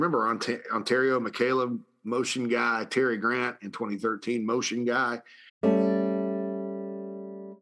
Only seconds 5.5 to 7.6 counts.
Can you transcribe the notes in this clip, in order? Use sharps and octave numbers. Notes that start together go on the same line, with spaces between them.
G3 A3 C#4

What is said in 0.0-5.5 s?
remember Ontario McCalebb motion guy, Terry Grant in 2013 motion guy,